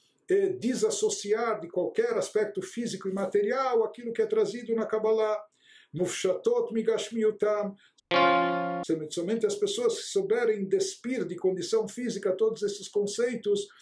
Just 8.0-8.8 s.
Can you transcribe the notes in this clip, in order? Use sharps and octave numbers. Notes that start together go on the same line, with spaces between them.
F3 C#4 F4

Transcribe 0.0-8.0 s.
desassociar de qualquer aspecto físico e material aquilo que é trazido na Kabbalah. Mufshatot migashmiutam,